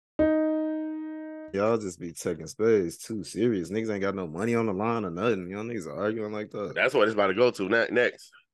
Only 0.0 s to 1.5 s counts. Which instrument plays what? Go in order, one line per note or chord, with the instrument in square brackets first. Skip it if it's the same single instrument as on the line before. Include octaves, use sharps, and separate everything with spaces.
[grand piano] D#4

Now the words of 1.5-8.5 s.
Y'all just be taking space too serious. Niggas ain't got no money on the line or nothing. You know, niggas are arguing like that. That's what it's about to go to ne- next.